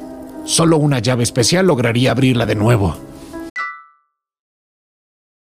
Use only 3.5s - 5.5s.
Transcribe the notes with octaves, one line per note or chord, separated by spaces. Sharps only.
D6 E6 F#6 B6